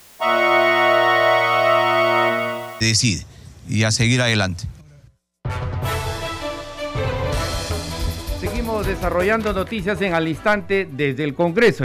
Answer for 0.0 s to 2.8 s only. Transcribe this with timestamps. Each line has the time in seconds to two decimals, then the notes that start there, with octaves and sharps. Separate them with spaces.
0.21 A#2 D#5 E5 F#5 A#5 C#6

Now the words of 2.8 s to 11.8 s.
decide y a seguir adelante. Desarrollando noticias en al instante desde el Congreso.